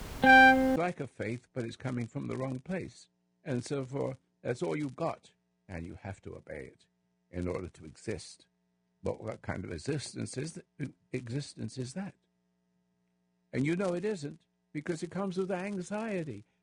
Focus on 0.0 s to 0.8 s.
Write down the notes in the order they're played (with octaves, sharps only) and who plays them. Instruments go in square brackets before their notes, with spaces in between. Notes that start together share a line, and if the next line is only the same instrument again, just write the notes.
[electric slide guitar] C4 [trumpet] G5